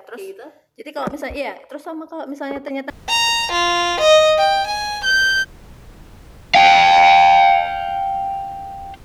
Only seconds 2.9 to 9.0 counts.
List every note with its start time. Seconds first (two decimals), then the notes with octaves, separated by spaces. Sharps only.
3.09 A#5
3.52 F4
4.01 D#5
4.38 G5
4.67 G#5
5.05 G6
6.55 F5 G5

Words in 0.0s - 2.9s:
terus Kayak gitu. Jadi kalau misalnya iya, terus sama kalau misalnya ternyata